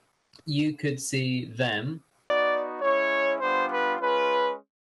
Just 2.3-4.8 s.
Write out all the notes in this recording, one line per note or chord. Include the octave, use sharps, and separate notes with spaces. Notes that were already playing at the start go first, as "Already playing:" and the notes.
Already playing: B3 D#4 F#4 D5
G#3 C#4 E4 C#5
G3 B3 D4 F4 C5
B4
G#3 C#4 F4 B4